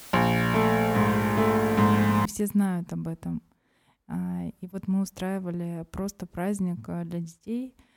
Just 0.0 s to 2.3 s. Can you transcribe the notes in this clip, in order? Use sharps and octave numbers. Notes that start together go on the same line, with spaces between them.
A#1
A3
G#2
A3
G#2